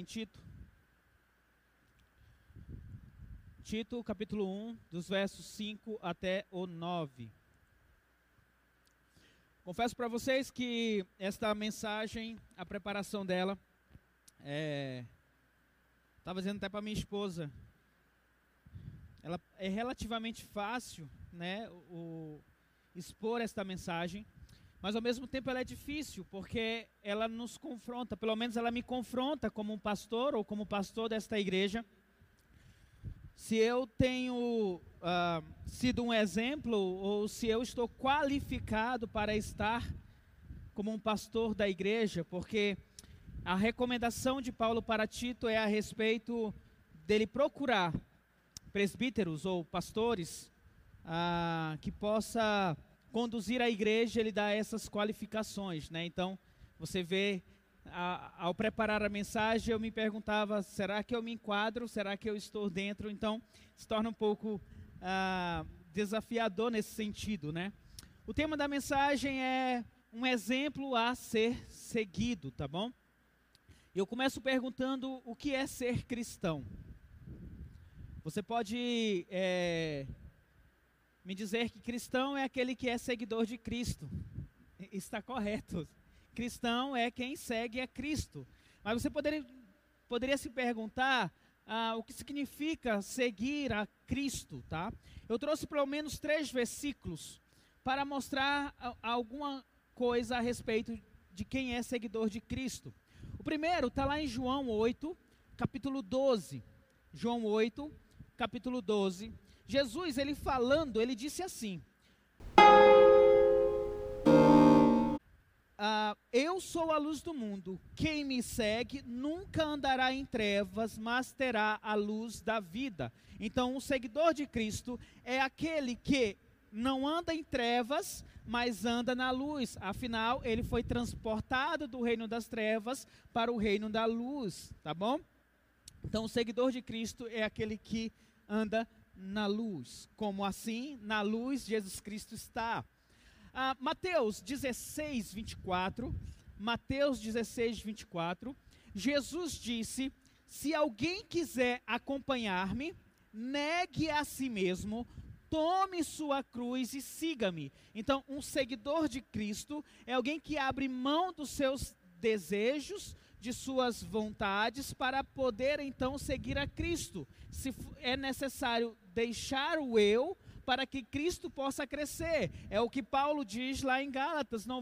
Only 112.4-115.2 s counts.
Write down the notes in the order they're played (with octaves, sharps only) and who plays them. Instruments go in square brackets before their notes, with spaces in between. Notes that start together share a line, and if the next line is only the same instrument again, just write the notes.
[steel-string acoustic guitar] F3 C4 C#4 [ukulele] G#4
[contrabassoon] D#2 [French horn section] D4 [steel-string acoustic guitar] A#4 C5 A5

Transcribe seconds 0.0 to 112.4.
em Tito. Tito, capítulo 1, dos versos 5 até o 9. Confesso para vocês que esta mensagem, a preparação dela, é, estava dizendo até para minha esposa, ela é relativamente fácil, né, o, expor esta mensagem, mas ao mesmo tempo ela é difícil, porque ela nos confronta, pelo menos ela me confronta como um pastor ou como pastor desta igreja. Se eu tenho uh, sido um exemplo ou se eu estou qualificado para estar como um pastor da igreja, porque a recomendação de Paulo para Tito é a respeito dele procurar presbíteros ou pastores uh, que possa conduzir a igreja, ele dá essas qualificações, né? Então, você vê, a, ao preparar a mensagem, eu me perguntava: será que eu me enquadro? Será que eu estou dentro? Então, se torna um pouco ah, desafiador nesse sentido, né? O tema da mensagem é um exemplo a ser seguido, tá bom? Eu começo perguntando o que é ser cristão. Você pode é, me dizer que cristão é aquele que é seguidor de Cristo. Está correto. Cristão é quem segue a Cristo. Mas você poderia, poderia se perguntar ah, o que significa seguir a Cristo, tá? Eu trouxe pelo menos três versículos para mostrar alguma coisa a respeito de quem é seguidor de Cristo. O primeiro está lá em João 8, capítulo 12. João 8, capítulo 12. Jesus, ele falando, ele disse assim: